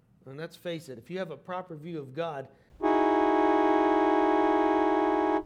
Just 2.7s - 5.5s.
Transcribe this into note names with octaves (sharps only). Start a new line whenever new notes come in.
D#4 E4 F#4 G#4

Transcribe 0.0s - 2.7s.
And let's face it, if you have a proper view of God,